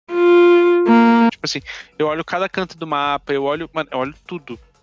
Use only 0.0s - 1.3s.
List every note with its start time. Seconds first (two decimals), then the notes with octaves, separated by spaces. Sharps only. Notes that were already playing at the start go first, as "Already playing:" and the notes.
0.13 F4
0.88 A#3